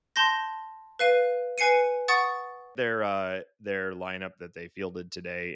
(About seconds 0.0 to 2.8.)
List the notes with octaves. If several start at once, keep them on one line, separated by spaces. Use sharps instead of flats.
A5 C6 G6 A#6
B4 F5 D#7
B4 G#5 C7 C#7 D#7
F#5 C#6 D#6 A6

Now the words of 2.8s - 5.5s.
their uh their lineup that they fielded today